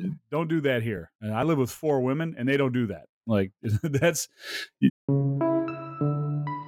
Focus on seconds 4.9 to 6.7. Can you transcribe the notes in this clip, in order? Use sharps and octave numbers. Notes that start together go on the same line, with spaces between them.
C#3
E4
E6
D3
B5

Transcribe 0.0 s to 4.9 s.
don't do that here. And I live with four women and they don't do that. Like that's,